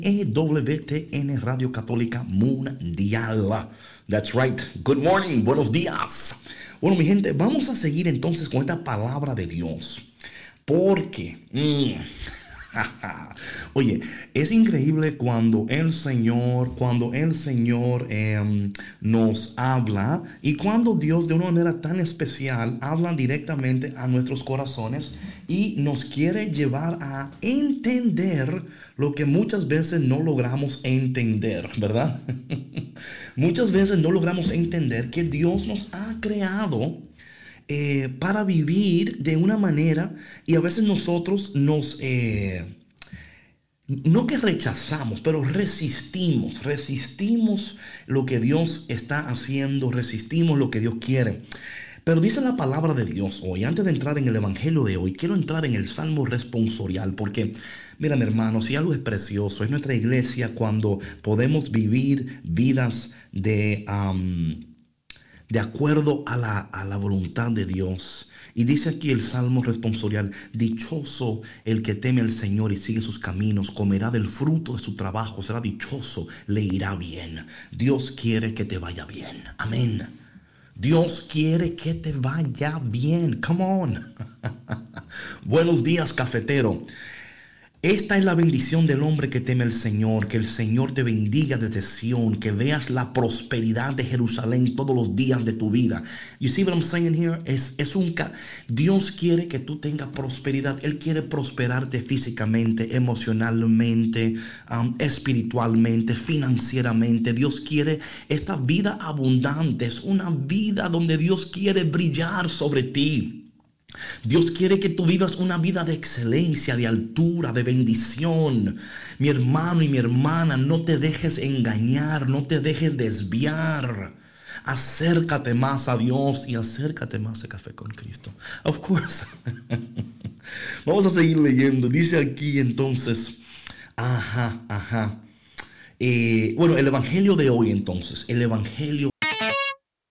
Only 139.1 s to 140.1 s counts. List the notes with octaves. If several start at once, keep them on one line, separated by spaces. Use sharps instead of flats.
D#4
A4
A3
C#5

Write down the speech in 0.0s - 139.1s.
EWTN Radio Católica Mundial. That's right. Good morning. Buenos días. Bueno, mi gente, vamos a seguir entonces con esta palabra de Dios. Porque... mm, Oye, es increíble cuando el Señor, cuando el Señor em, nos habla y cuando Dios de una manera tan especial habla directamente a nuestros corazones y nos quiere llevar a entender lo que muchas veces no logramos entender, ¿verdad? muchas veces no logramos entender que Dios nos ha creado eh, para vivir de una manera y a veces nosotros nos... eh, no que rechazamos, pero resistimos, resistimos lo que Dios está haciendo, resistimos lo que Dios quiere. Pero dice la palabra de Dios hoy, antes de entrar en el Evangelio de hoy, quiero entrar en el Salmo responsorial, porque, mira mi hermano, si algo es precioso, es nuestra iglesia cuando podemos vivir vidas de... de acuerdo a la, a la voluntad de Dios. Y dice aquí el Salmo responsorial, dichoso el que teme al Señor y sigue sus caminos, comerá del fruto de su trabajo, será dichoso, le irá bien. Dios quiere que te vaya bien. Amén. Dios quiere que te vaya bien. Come on. Buenos días, cafetero. Esta es la bendición del hombre que teme al Señor, que el Señor te bendiga desde Sión, que veas la prosperidad de Jerusalén todos los días de tu vida. You see what I'm saying here? Es, es un Dios quiere que tú tengas prosperidad. Él quiere prosperarte físicamente, emocionalmente, um, espiritualmente, financieramente. Dios quiere esta vida abundante. Es una vida donde Dios quiere brillar sobre ti. Dios quiere que tú vivas una vida de excelencia, de altura, de bendición. Mi hermano y mi hermana, no te dejes engañar, no te dejes desviar. Acércate más a Dios y acércate más a Café con Cristo. Of course. Vamos a seguir leyendo. Dice aquí entonces, ajá, ajá. Eh, bueno, el Evangelio de hoy entonces, el Evangelio